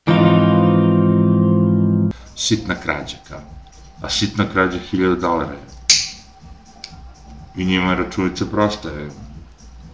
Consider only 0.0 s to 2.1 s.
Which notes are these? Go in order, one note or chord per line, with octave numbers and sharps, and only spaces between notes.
G#2 E3 F3 C4 D#4 F4